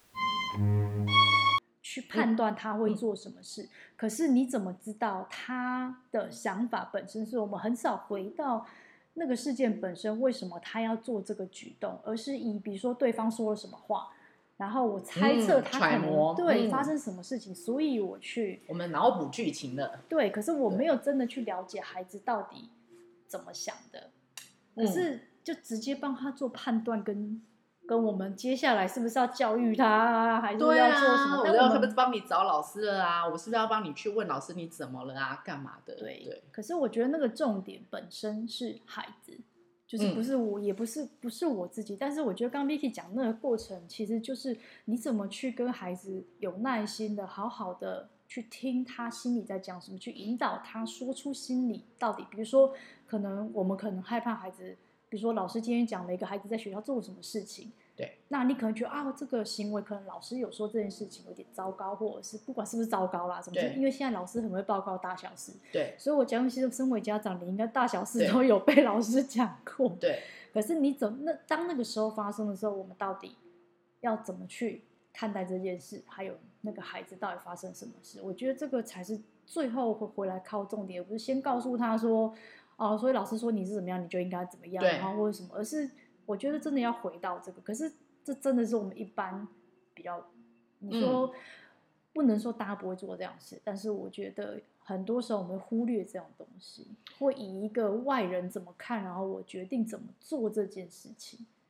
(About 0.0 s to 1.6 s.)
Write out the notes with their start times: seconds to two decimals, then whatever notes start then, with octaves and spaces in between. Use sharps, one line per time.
0.18 C6
0.55 G#2
1.11 C#6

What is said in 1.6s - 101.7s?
去判断他会做什么事。嗯、可是你怎么知道他的想法本身是我们很少回到那个事件本身，为什么他要做这个举动，而是以比如说对方说了什么话。然后我猜测他可能、嗯、对、嗯、发生什么事情，所以我去我们脑补剧情的。对，可是我没有真的去了解孩子到底怎么想的，可是就直接帮他做判断跟，跟跟我们接下来是不是要教育他，还是要做什么？我要是不是帮你找老师了啊？我是不是要帮你去问老师你怎么了啊？干嘛的？对对。可是我觉得那个重点本身是孩子。就是不是我，嗯、也不是不是我自己，但是我觉得刚刚 Vicky 讲那个过程，其实就是你怎么去跟孩子有耐心的，好好的去听他心里在讲什么，去引导他说出心里到底。比如说，可能我们可能害怕孩子，比如说老师今天讲了一个孩子在学校做了什么事情。对，那你可能觉得啊，这个行为可能老师有说这件事情有点糟糕，或者是不管是不是糟糕啦，总之？因为现在老师很会报告大小事，对，所以我讲，其实身为家长，你应该大小事都有被老师讲过，对。可是你怎么那当那个时候发生的时候，我们到底要怎么去看待这件事？还有那个孩子到底发生什么事？我觉得这个才是最后会回来靠重点，而不是先告诉他说，哦，所以老师说你是怎么样，你就应该怎么样，然后或者什么，而是。我觉得真的要回到这个，可是这真的是我们一般比较，你说不能说大家不会做这样事，嗯，但是我觉得很多时候我们忽略这种东西，会以一个外人怎么看，然后我决定怎么做这件事情，